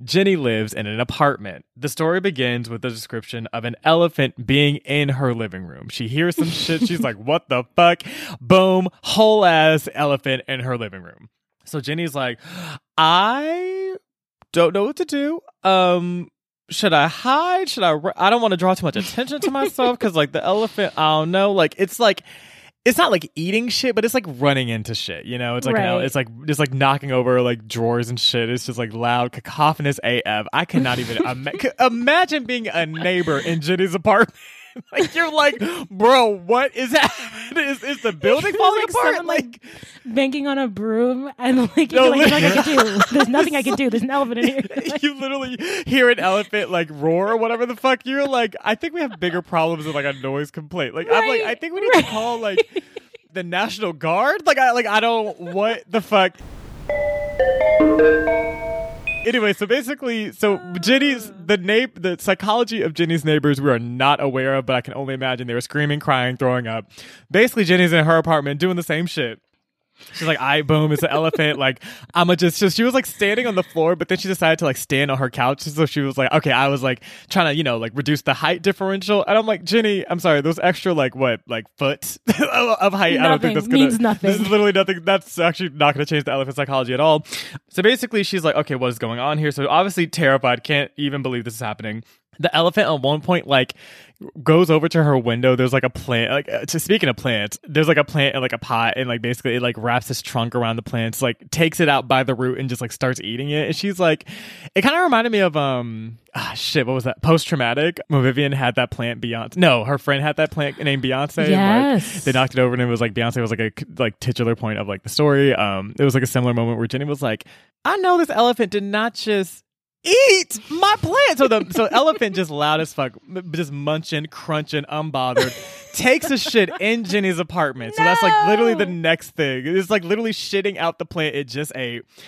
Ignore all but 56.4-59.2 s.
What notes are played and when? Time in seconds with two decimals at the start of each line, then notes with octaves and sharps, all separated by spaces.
56.89 D5
57.39 C5
57.61 D#5
57.80 D#4
57.99 A#4
58.27 E5
59.07 D#7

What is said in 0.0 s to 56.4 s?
Jenny lives in an apartment. The story begins with the description of an elephant being in her living room. She hears some shit. She's like, what the fuck? Boom, whole ass elephant in her living room. So Jenny's like, I don't know what to do. Um, should I hide? Should I? I don't want to draw too much attention to myself because, like, the elephant. I don't know. Like, it's like, it's not like eating shit, but it's like running into shit. You know, it's like an it's like just like knocking over like drawers and shit. It's just like loud, cacophonous AF. I cannot even ima- imagine being a neighbor in Jenny's apartment. like you're like, bro, what is that? Is, is the building falling like, apart? someone, Like, like, banging on a broom and like, No, like there's nothing I can do. There's nothing I can do. There's an elephant in here. Like, you literally hear an elephant like roar or whatever the fuck. You're like, I think we have bigger problems than like a noise complaint. Like I'm like, I think we need right. to call like the National Guard. Like I like I don't what the fuck.